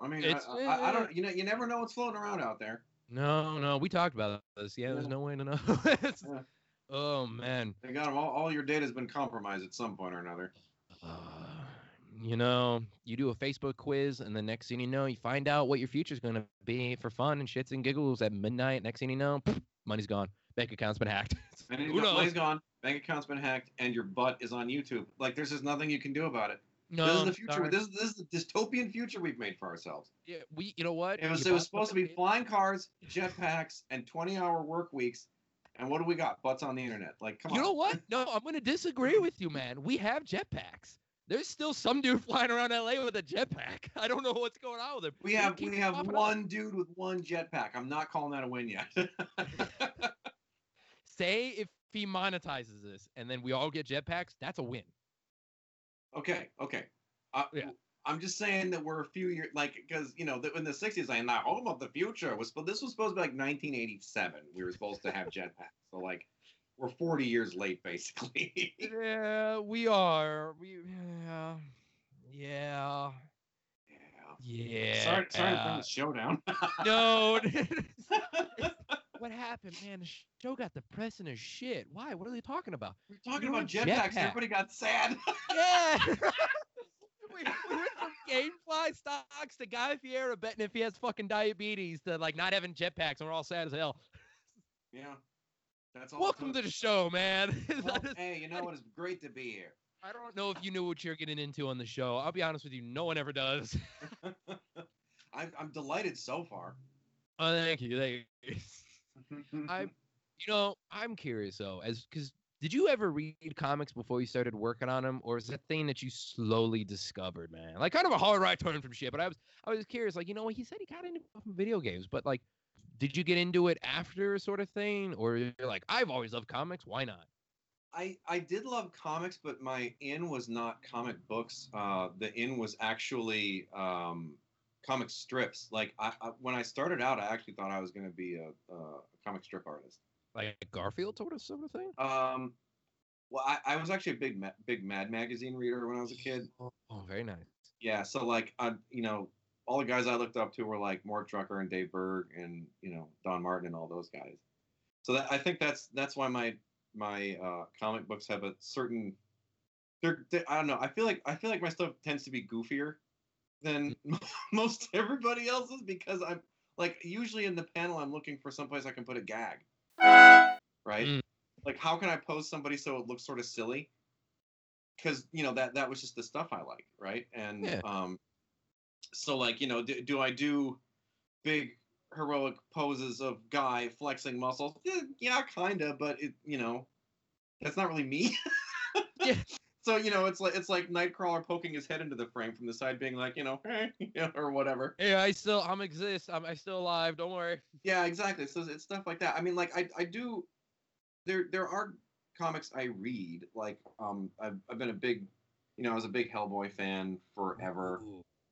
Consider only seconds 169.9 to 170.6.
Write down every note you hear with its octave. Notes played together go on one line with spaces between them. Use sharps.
G#3 C4 E4 F#5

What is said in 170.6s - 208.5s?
right? Mm. Like how can I pose somebody so it looks sort of silly? Because you know that that was just the stuff I like, right? And Yeah. um, so like you know do, do i do big heroic poses of guy flexing muscles Eh, yeah kinda but it you know that's not really me Yeah. So you know it's like it's like nightcrawler poking his head into the frame from the side being like you know, eh, or whatever yeah I still, I'm exist. I'm, I still alive. Don't worry. yeah exactly so it's stuff like that i mean like i, I do there there are comics i read like um I've, I've been a big you know i was a big hellboy fan forever Ooh,